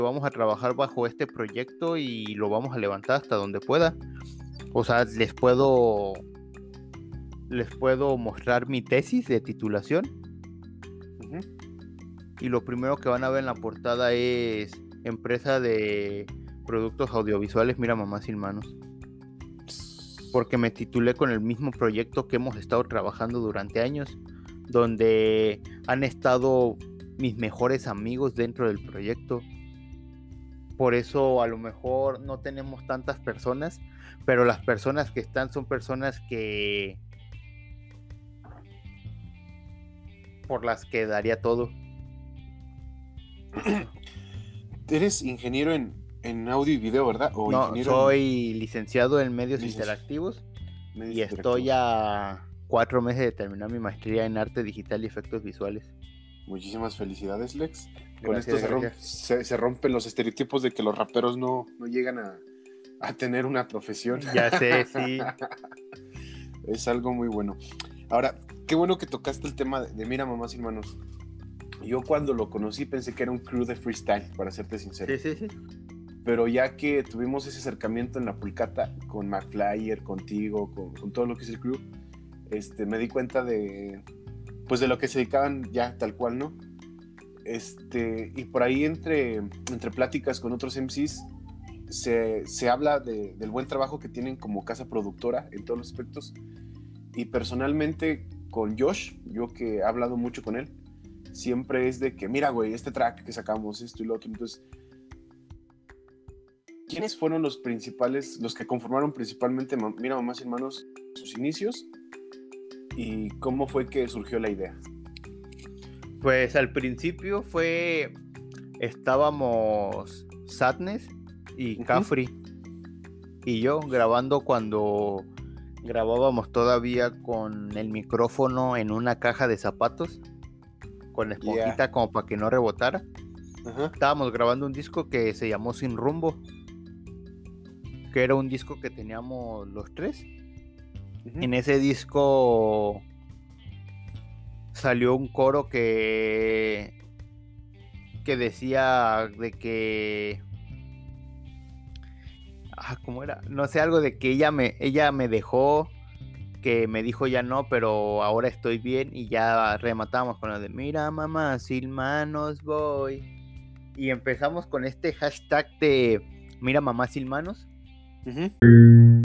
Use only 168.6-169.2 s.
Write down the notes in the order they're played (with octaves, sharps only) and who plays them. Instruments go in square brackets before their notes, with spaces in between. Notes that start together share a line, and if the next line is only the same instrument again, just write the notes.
[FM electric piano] A#2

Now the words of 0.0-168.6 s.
vamos a trabajar bajo este proyecto y lo vamos a levantar hasta donde pueda. O sea, les puedo les puedo mostrar mi tesis de titulación. Y lo primero que van a ver en la portada es empresa de productos audiovisuales Mira Mamá Sin Manos. Porque me titulé con el mismo proyecto que hemos estado trabajando durante años, donde han estado mis mejores amigos dentro del proyecto. Por eso a lo mejor no tenemos tantas personas, pero las personas que están son personas que por las que daría todo. Eres ingeniero en, audio y video, ¿verdad? no, soy licenciado en medios interactivos y estoy a cuatro meses de terminar mi maestría en arte digital y efectos visuales. Muchísimas felicidades, Lex. Con esto se, rompen los estereotipos de que los raperos no, llegan a, tener una profesión. Ya sé, sí. es algo muy bueno. Ahora, qué bueno que tocaste el tema de, Mira, mamás y hermanos. Yo cuando lo conocí pensé que era un crew de freestyle, para serte sincero. Sí, sí, sí. Pero ya que tuvimos ese acercamiento en la pulcata con McFlyer, contigo, con, con todo lo que es el crew, este, me di cuenta de, pues de lo que se dedicaban ya tal cual, ¿no? Este, y por ahí entre, entre pláticas con otros MCs se, se habla del buen trabajo que tienen como casa productora en todos los aspectos. Y personalmente con Josh, yo que he hablado mucho con él, siempre es de que, mira, güey, este track que sacamos, esto y lo otro. Entonces, ¿quiénes fueron los principales, los que conformaron principalmente Mira Mamás y Hermanos sus inicios? ¿Y cómo fue que surgió la idea? Pues al principio fue. Estábamos Sadness y Cafri y yo grabando cuando grabábamos todavía con el micrófono en una caja de zapatos, con esponjita como para que no rebotara. Estábamos grabando un disco que se llamó Sin Rumbo, que era un disco que teníamos los tres. En ese disco salió un coro que que decía de que ah, ¿cómo era? No sé, algo de que ella me ella me dejó que me dijo ya no, pero ahora estoy bien y ya rematamos con lo de mira mamá, sin manos voy. Y empezamos con este hashtag de mira mamá sin manos.